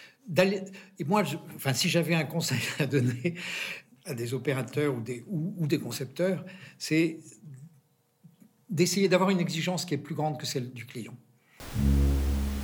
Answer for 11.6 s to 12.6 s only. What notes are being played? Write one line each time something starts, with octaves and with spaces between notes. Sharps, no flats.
C#2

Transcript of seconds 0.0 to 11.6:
d'aller. Et moi, enfin, si j'avais un conseil à donner à des opérateurs ou des, ou, des concepteurs, c'est d'essayer d'avoir une exigence qui est plus grande que celle du client.